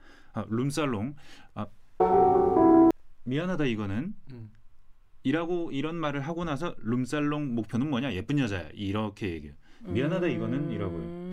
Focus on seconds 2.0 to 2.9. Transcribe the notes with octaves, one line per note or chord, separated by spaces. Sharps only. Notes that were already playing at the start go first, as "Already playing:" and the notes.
Already playing: F#3 A4
G4
F#4
E4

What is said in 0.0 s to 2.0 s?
아, 룸살롱. 아,